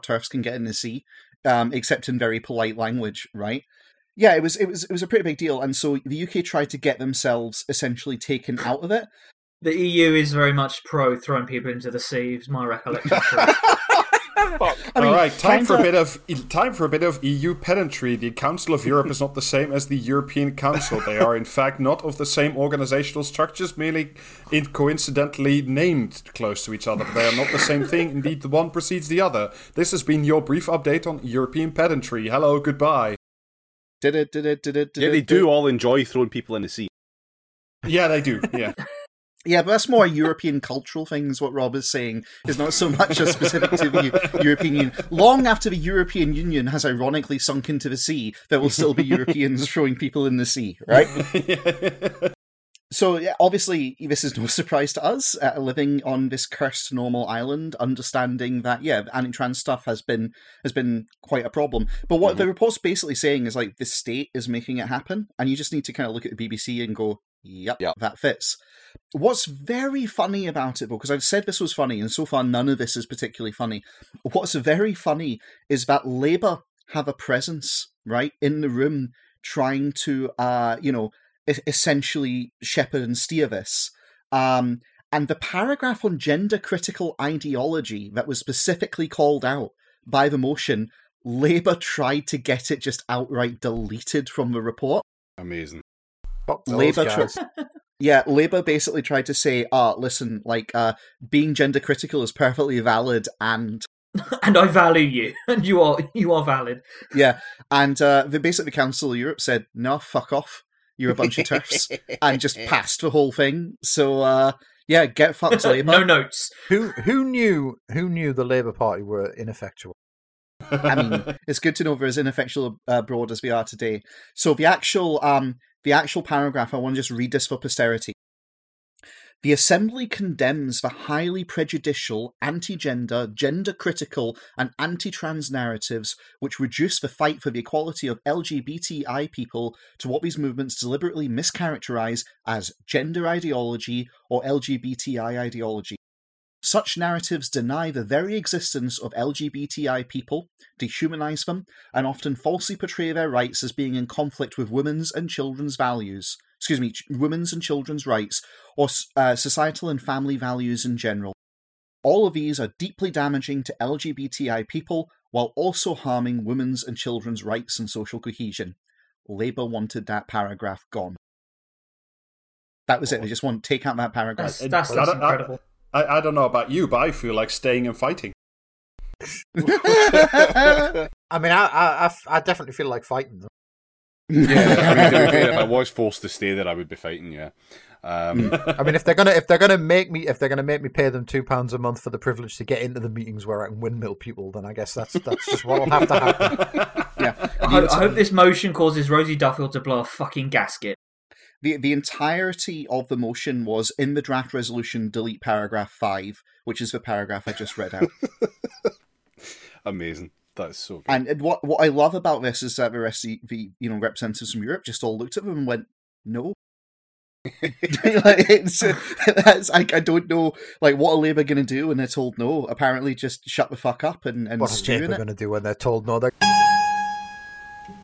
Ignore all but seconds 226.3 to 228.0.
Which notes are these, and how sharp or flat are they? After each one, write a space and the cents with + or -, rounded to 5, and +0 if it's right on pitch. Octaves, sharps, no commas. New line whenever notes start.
G#5 +0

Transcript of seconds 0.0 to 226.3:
turfs can get in the sea, um, except in very polite language, right? Yeah, it was it was it was a pretty big deal, and so the UK tried to get themselves essentially taken out of it. The EU is very much pro throwing people into the sea, is my recollection. I mean, All right, time for a bit of time for a bit of EU pedantry. The Council of Europe is not the same as the European Council. They are, in fact, not of the same organizational structures, merely in coincidentally named close to each other. But they are not the same thing. Indeed, the one precedes the other. This has been your brief update on European pedantry. Hello, goodbye. Did it? Did it? Did it? Did Yeah, it, they did do all enjoy throwing people in the sea. Yeah, they do. Yeah. Yeah, but that's more a European cultural thing, is what Rob is saying. Is not so much a specific to the European Union. Long after the European Union has ironically sunk into the sea, there will still be Europeans throwing people in the sea, right? So yeah, obviously this is no surprise to us uh, living on this cursed normal island, understanding that yeah, anti-trans stuff has been has been quite a problem. But what the report's basically saying is like the state is making it happen, and you just need to kind of look at the BBC and go, "Yep, Yep. that fits." What's very funny about it, because I've said this was funny, and so far none of this is particularly funny. What's very funny is that Labour have a presence right in the room, trying to, uh, you know, essentially shepherd and steer this. Um, and the paragraph on gender critical ideology that was specifically called out by the motion, Labour tried to get it just outright deleted from the report. Amazing. Fuck Labour guys. Yeah, Labour basically tried to say, "Ah, listen, like uh, being gender critical is perfectly valid, and and I value you, and you are you are valid. yeah, and uh, the basically the Council of Europe said, no, fuck off, you're a bunch of turfs, and just passed the whole thing. So uh, yeah, get fucked, Labour. no notes. Who who knew who knew the Labour Party were ineffectual? I mean, it's good to know they're as ineffectual uh, abroad as we are today. So the actual um the actual paragraph, I want to just read this for posterity. The Assembly condemns the highly prejudicial, anti gender, gender critical, and anti trans narratives which reduce the fight for the equality of LGBTI people to what these movements deliberately mischaracterize as gender ideology or LGBTI ideology. Such narratives deny the very existence of LGBTI people, dehumanize them, and often falsely portray their rights as being in conflict with women's and children's values, excuse me, women's and children's rights, or uh, societal and family values in general. All of these are deeply damaging to LGBTI people while also harming women's and children's rights and social cohesion. Labour wanted that paragraph gone. That was it. I just want to take out that paragraph. That's, that's, that's don't- I- incredible. I, I don't know about you, but I feel like staying and fighting. I mean, I I definitely feel like fighting them. Yeah, I mean, to be fair, if I was forced to stay there, I would be fighting. Yeah. Um, I mean, if they're gonna if they're gonna make me if they're gonna make me pay them two pounds a month for the privilege to get into the meetings where I can windmill people, then I guess that's that's just what'll have to happen. yeah. I I hope this motion causes Rosie Duffield to blow a fucking gasket. The the entirety of the motion was in the draft resolution delete paragraph 5 which is the paragraph i just read out amazing. That's so good. and and what what i love about this is that the rest of the- the you know representatives from europe just all looked at them and went no like it's, that's, I, I don't know like what are labour going to do when they're told no apparently just shut the fuck up and, and What is stew in Labour gonna do when they're told no? They're